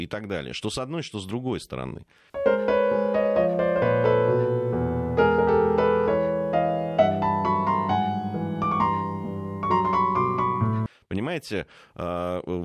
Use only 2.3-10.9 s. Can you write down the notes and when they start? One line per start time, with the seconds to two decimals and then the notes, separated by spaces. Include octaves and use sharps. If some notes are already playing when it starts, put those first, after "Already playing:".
2.34 C#5
2.46 G#3 A#4 C5
2.68 B4 C#5
2.91 G#3
3.14 C#5 D#5
3.36 F3 C#5 D#5
3.59 C5 D5
3.76 C5
3.81 A#2 B4 C#5
4.04 A4 B4
4.28 B2
4.73 E2
5.17 G#3 G#4 A#4
5.38 A#4
5.47 G4 A4
5.63 G#3
5.78 A4 B4
6.08 E3 B4 C#5
6.53 E3 D#5 F5
6.99 G2 E5 F#5
7.22 A5 B5
7.44 F#3 B5 C#6
7.66 A#5 C6
7.89 G#2 F#5 G#5
8.34 E3
8.62 D6
8.71 C#6
8.80 G2 A#5 C6
9.25 G2
9.63 C#6
9.70 F#3 A#5 C6
9.85 C6
9.93 B5 C#6
10.15 B2 C6 D6
10.38 B5 C#6
10.61 A2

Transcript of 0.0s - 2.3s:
и так далее. Что с одной, что с другой стороны.